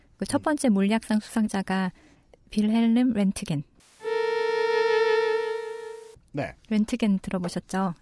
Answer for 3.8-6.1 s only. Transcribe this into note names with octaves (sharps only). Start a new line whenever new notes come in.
A4 A#4